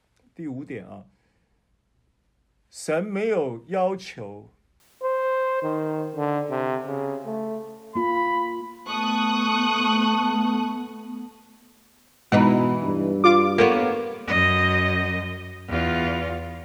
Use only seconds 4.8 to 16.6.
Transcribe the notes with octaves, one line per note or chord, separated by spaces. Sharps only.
C5
D#3
D3
C3
C#3
A3
A#3 F4 B5
A3 B3 A5 C#6 D#6 F#6
B2 E3 G#3 D#4 B4
G2
F4 D6
A#3 B3 A4 A#4 C#5
F#2 D#5
E2 F4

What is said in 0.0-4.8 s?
第五点啊，神没有要求